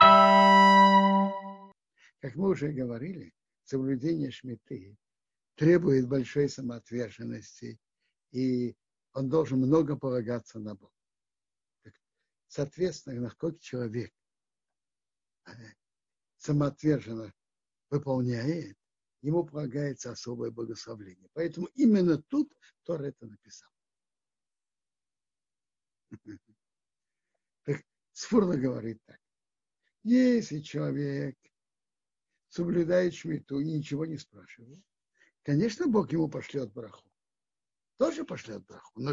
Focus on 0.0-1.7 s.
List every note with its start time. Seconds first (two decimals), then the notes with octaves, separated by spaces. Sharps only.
0.01 G3 E5 B5 E6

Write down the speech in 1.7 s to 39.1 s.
Как мы уже говорили, соблюдение шмиты требует большой самоотверженности, и он должен много полагаться на Бога соответственно, насколько человек э, самоотверженно выполняет, ему полагается особое благословление. Поэтому именно тут Тор это написал. Так Сфурна говорит так. Если человек соблюдает шмиту и ничего не спрашивает, конечно, Бог ему пошлет браху. Тоже пошлет браху. Ну